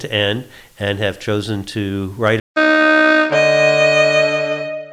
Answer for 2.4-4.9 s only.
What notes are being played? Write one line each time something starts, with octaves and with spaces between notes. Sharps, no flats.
D#4
D3 D#5